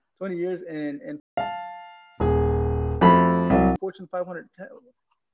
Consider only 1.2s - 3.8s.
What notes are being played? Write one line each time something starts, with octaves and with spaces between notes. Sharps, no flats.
F5 A5
D#1 G#4
F2 A3 F4 F#4 A4 B5
C2 F#3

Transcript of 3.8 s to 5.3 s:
Fortune 500,